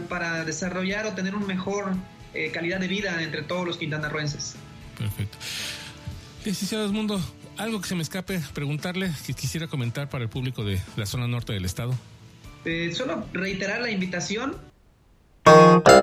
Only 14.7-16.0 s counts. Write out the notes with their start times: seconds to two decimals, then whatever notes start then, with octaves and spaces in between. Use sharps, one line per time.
15.47 D#3 F3 G#4 C#6
15.86 C2 G#3 D5 F5 E6